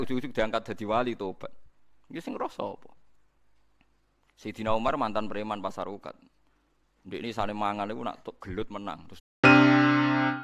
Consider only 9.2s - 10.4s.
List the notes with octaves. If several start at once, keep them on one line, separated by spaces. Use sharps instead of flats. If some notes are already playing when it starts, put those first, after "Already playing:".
C3 C4 D4 F6 D#7